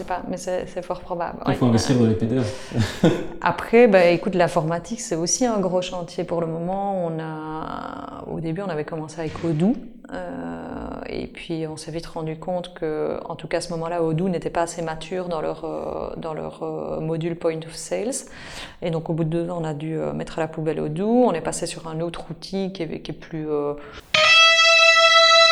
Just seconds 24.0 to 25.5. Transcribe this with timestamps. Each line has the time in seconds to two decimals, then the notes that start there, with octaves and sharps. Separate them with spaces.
24.15 D#5
24.25 E5